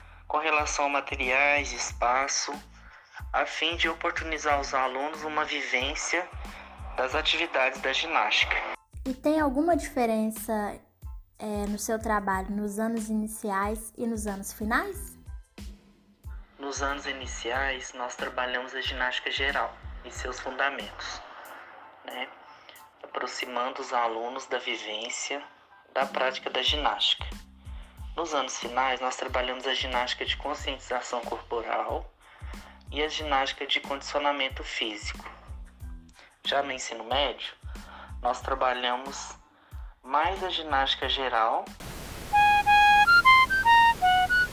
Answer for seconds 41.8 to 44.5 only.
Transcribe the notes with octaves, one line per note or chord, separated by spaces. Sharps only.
G#5
G#5
F6
C6
G6
A#5
F#5
F#6